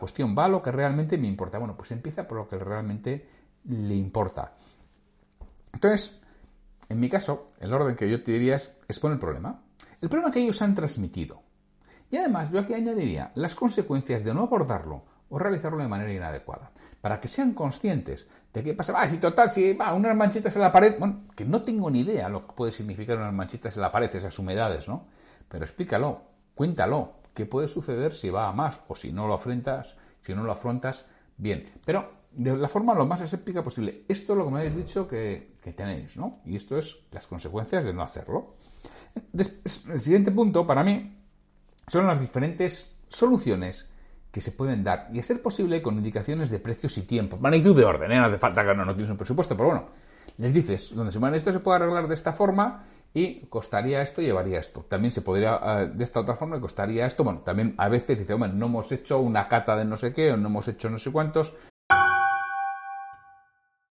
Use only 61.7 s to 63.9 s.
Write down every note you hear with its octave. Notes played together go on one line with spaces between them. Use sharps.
G5 C#6 F#6